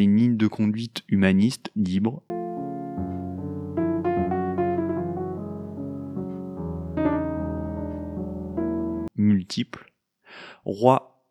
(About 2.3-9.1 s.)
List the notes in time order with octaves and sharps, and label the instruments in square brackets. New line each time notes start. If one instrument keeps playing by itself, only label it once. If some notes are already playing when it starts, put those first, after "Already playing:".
Already playing: [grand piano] F3 A3 [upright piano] F4
[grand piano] C#3
F#2
D3
[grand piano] F3 [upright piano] E4
[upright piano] F4
[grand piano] F#2
[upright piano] F#4
[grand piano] C#3 [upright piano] F4
[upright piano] E4
E4
[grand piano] E3 [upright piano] F4
[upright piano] F#4
[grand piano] G#3
C#3
F#3
E2
[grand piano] C#3 [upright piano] D#4
[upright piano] D4
D#4
[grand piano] E1
D4
F#3
[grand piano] A#3 [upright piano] E4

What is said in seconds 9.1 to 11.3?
multiple. Roi